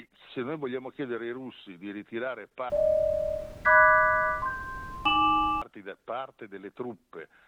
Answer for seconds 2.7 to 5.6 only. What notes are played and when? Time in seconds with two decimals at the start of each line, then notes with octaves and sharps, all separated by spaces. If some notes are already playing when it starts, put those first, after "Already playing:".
2.72 D5 D#5
3.65 D#5 B5 D6 F#6 G#6 B6
4.42 C6 G6
5.05 D#4 G#5 D6 E7 F#7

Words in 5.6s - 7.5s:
da, parte delle truppe